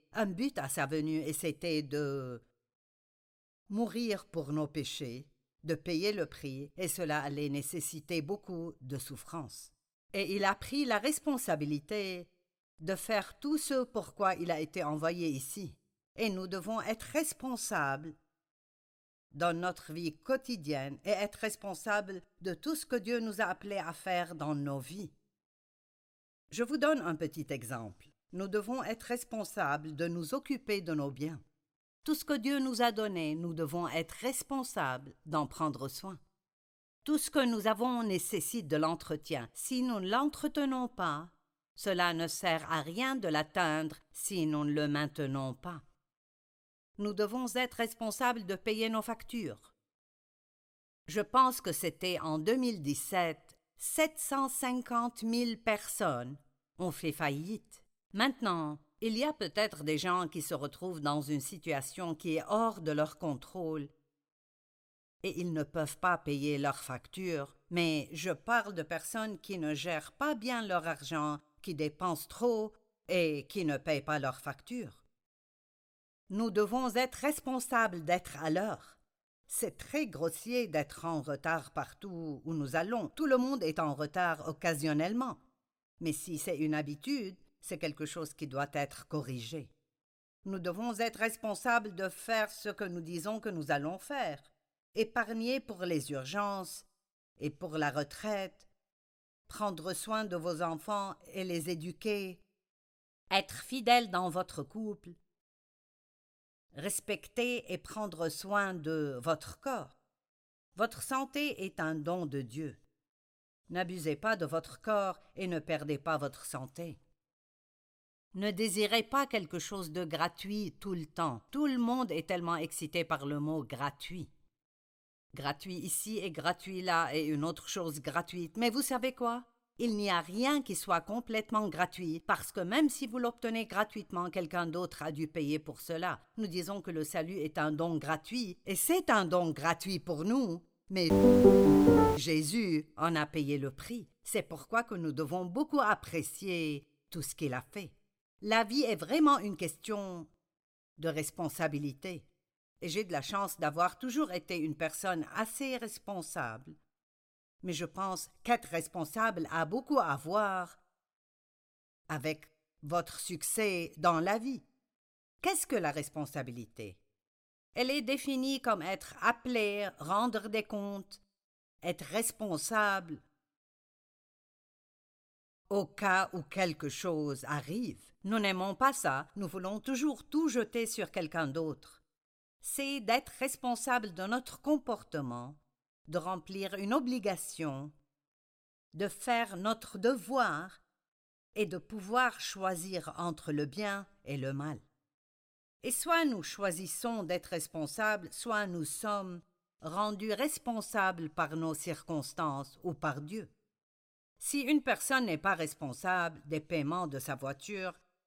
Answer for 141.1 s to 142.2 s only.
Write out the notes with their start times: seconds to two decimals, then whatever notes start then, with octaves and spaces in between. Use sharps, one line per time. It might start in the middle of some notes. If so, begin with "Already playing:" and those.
Already playing: G2
141.23 B3
141.44 G3
141.65 D3
141.87 F#2 A#4
141.97 A4